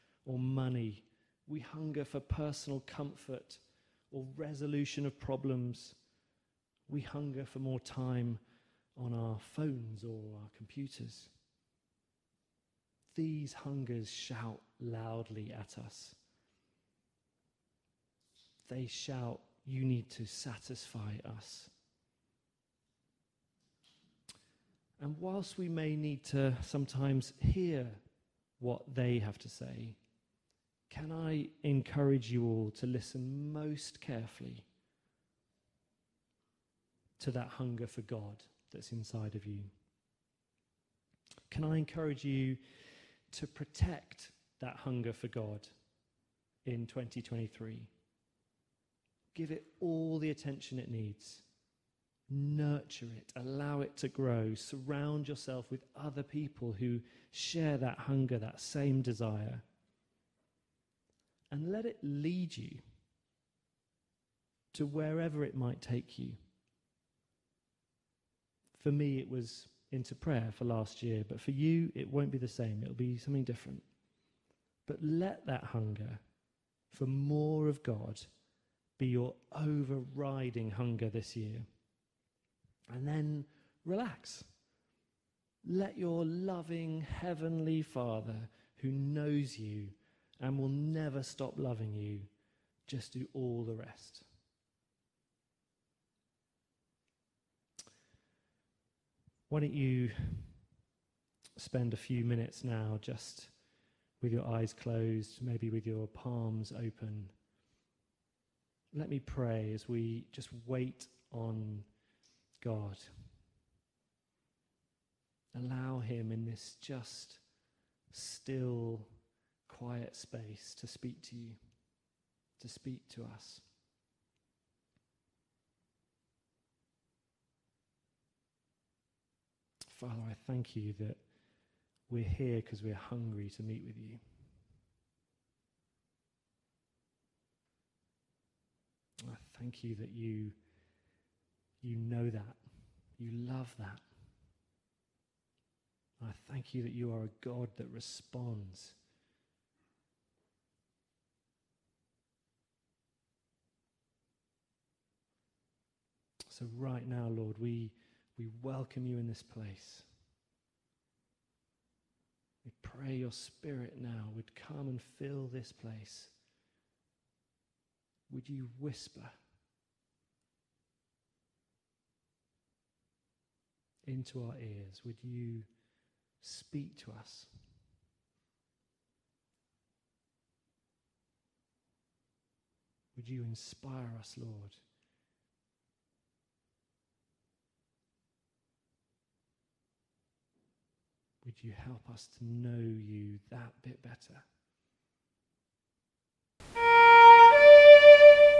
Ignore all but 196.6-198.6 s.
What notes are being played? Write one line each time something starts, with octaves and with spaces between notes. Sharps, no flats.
A#4
D5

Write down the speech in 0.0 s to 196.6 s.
or money. We hunger for personal comfort or resolution of problems. We hunger for more time on our phones or our computers. These hungers shout loudly at us. They shout, You need to satisfy us. And whilst we may need to sometimes hear what they have to say, can I encourage you all to listen most carefully to that hunger for God that's inside of you? Can I encourage you to protect that hunger for God in 2023? Give it all the attention it needs. Nurture it, allow it to grow. Surround yourself with other people who share that hunger, that same desire and let it lead you to wherever it might take you. For me, it was into prayer for last year, but for you, it won't be the same. It'll be something different. But let that hunger for more of God be your overriding hunger this year. And then relax. Let your loving Heavenly Father, who knows you and will never stop loving you. Just do all the rest. Why don't you spend a few minutes now just with your eyes closed, maybe with your palms open? Let me pray as we just wait on God. Allow Him in this just still quiet space to speak to you, to speak to us. Father, I thank you that we're here because we're hungry to meet with you. I thank you that you, you know that. You love that. I thank you that you are a God that responds So, right now, Lord, we, we welcome you in this place. We pray your spirit now would come and fill this place. Would you whisper into our ears? Would you speak to us? Would you inspire us, Lord? Would you help us to know you that bit better?